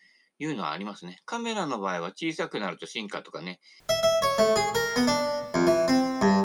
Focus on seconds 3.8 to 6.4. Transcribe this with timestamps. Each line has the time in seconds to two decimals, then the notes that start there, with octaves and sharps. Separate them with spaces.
3.89 E5
4.03 E5
4.22 C#5
4.38 A3
4.56 G#4
4.75 A#4
4.96 B3
5.07 D4
5.54 F2
5.67 E3
5.88 C4
6.21 G2